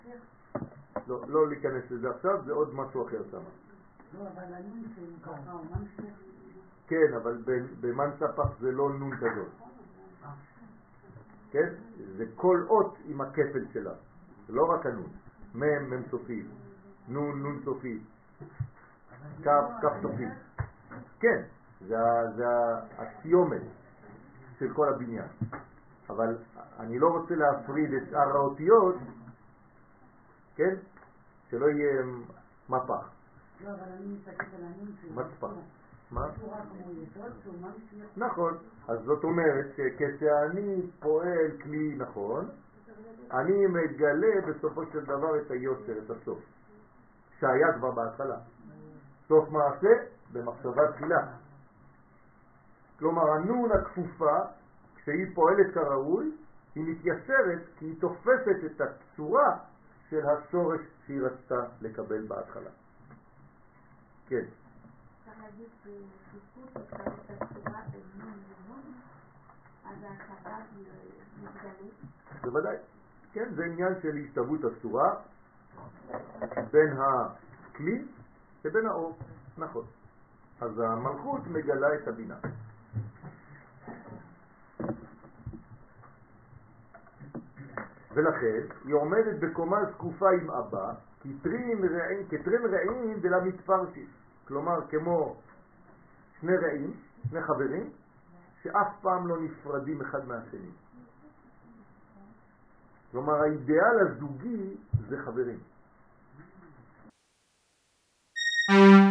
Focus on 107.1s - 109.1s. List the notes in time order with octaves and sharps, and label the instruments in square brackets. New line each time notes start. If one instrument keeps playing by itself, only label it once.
[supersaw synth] A#6
G3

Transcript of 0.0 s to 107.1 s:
לא, לא להיכנס לזה עכשיו, זה עוד משהו אחר שם. לא, אבל הנון ממשיך. כן, אבל ב- במן ספח זה לא נון כזאת. כן? זה כל אות עם הכפל שלה. לא רק הנון. מ', מ' סופית, נון, נון סופית, כ', כ' סופית. כן, זה, הסיומת של כל הבניין. אבל אני לא רוצה להפריד את שאר האותיות, כן? שלא יהיה מפח. לא, אבל אני מסתכלת על הנון שהוא מצפח. מה? נכון, אז זאת אומרת שכשאני פועל כלי נכון, אני מגלה בסופו של דבר את היושר, את הסוף, שהיה כבר בהתחלה. סוף מעשה במחשבה תחילה. כלומר, הנון הכפופה, כשהיא פועלת כראוי, היא מתייסרת כי היא תופסת את הצורה של השורש שהיא רצתה לקבל בהתחלה. כן. מתגלית. בוודאי. כן, זה עניין של הסתוות הצורה בין הכלי לבין האור. נכון. אז המלכות מגלה את הבינה. ולכן היא עומדת בקומה זקופה עם אבא, כתרין רעים, כתרין רעים דלמתפרשים. כלומר, כמו שני רעים, שני חברים, שאף פעם לא נפרדים אחד מהשני. כלומר, האידאל הזוגי זה חברים.